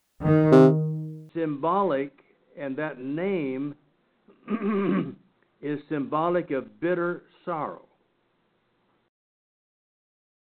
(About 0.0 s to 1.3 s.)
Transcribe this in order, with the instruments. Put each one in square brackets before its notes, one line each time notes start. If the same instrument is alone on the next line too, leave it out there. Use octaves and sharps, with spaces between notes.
[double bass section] D#3
[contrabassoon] C3